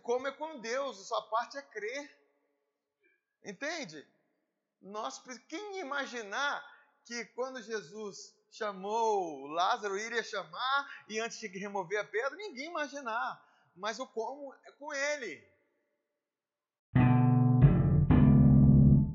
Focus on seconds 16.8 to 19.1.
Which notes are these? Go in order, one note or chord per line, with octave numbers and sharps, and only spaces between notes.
B2 D3
F1 D3
D#1 C#2 B3 D4